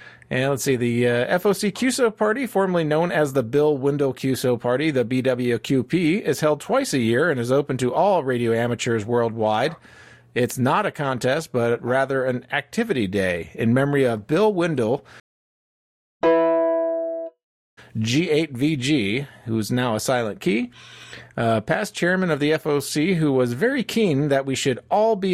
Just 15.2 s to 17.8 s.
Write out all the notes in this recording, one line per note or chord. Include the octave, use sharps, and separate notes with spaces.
E4 B4